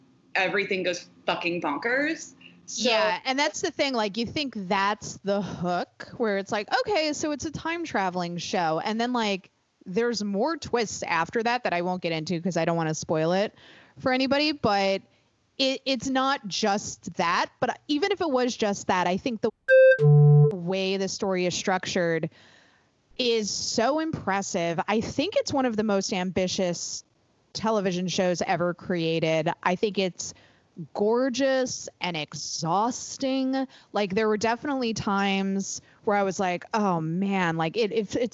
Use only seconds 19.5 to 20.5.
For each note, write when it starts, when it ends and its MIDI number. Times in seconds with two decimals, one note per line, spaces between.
19.69 19.90 72
20.00 20.43 50